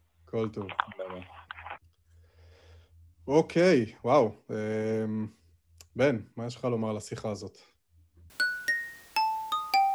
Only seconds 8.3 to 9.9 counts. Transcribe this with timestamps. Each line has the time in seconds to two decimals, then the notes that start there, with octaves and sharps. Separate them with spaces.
8.40 F#6
8.68 A#6
9.16 A5
9.52 D#6
9.74 G5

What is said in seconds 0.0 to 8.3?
כל טוב. אוקיי, וואו. אמ, בן, מה יש לך לומר על השיחה הזאת?